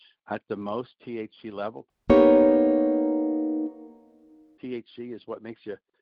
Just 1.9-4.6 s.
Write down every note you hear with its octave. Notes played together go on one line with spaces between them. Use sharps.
A#3 B3 D#4 G4 C#5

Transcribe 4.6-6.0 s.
THC is what makes you